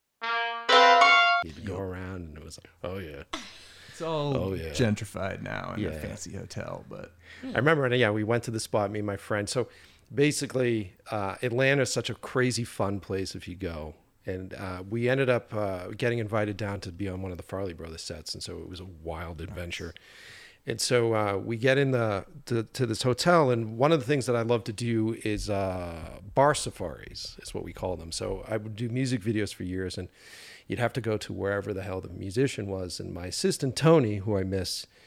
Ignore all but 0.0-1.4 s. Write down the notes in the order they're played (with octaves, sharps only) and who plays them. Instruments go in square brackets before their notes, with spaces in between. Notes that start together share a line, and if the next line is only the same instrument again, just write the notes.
[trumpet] A#3
[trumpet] C4 [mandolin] B4 F5
[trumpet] F5 [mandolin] C#6